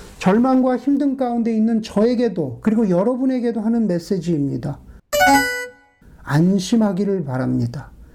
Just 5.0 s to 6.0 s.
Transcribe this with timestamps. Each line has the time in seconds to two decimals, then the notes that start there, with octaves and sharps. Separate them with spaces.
5.13 D5
5.20 F#5
5.27 C#4
5.34 B4